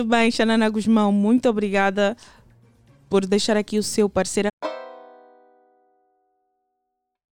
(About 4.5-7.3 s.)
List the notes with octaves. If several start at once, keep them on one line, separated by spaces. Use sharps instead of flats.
B3 D#4 G4 C5 E5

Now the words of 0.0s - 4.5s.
bem, Xanana Guzmão, muito obrigada por deixar aqui o seu parecer a